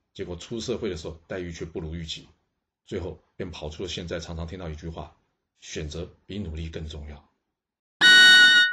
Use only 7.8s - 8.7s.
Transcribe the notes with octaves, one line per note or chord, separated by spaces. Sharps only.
F#6 A#6